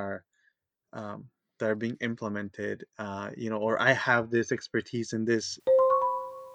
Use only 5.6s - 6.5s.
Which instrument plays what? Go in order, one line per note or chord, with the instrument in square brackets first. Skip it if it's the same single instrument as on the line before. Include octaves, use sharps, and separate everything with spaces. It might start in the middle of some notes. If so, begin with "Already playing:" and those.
[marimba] C5
C6
C#6
B5